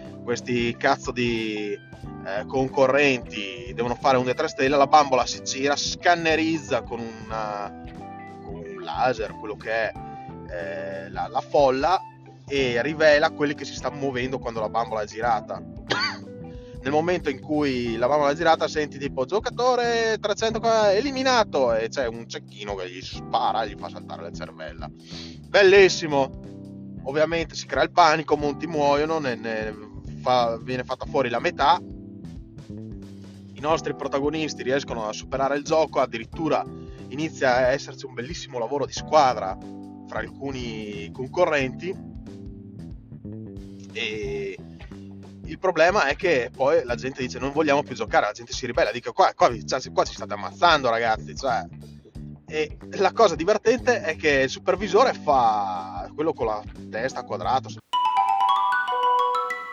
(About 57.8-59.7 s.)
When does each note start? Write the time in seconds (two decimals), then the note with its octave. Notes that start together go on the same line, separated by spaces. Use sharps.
57.93 B5
58.05 A5
58.17 G5
58.29 A5
58.41 B5
58.49 C#6
58.56 D6
58.72 F#6
58.88 B4 F#5 B5
59.03 B5
59.19 C#6
59.35 E6
59.50 B6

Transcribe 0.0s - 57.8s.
questi cazzo di eh, concorrenti devono fare un 3 stelle, la bambola si gira, scannerizza con, una, con un laser quello che è eh, la, la, folla e rivela quelli che si stanno muovendo quando la bambola è girata. Nel momento in cui la bambola è girata senti tipo giocatore 300 eliminato e c'è un cecchino che gli spara e gli fa saltare le cervella. Bellissimo! Ovviamente si crea il panico, molti muoiono, ne, ne fa, viene fatta fuori la metà nostri protagonisti riescono a superare il gioco, addirittura inizia a esserci un bellissimo lavoro di squadra fra alcuni concorrenti e il problema è che poi la gente dice non vogliamo più giocare, la gente si ribella, dice qua, qua, cioè, qua ci state ammazzando ragazzi, cioè. E la cosa divertente è che il supervisore fa quello con la testa quadrata, se